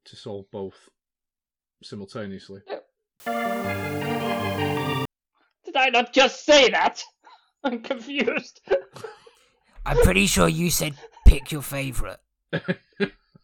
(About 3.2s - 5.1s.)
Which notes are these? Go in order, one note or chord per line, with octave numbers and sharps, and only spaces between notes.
A#3 D5 F5
G3
G2 F5 G#5
D3
A#3 G5 A#5
G3 G#5 C6
G2 G#5 C6
D3 G5 A#5
C3 A#5 D6